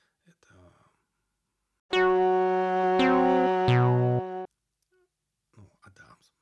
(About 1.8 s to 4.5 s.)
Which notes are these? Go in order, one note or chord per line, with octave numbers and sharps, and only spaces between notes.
F#3 F#4
C4
B2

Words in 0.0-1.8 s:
это,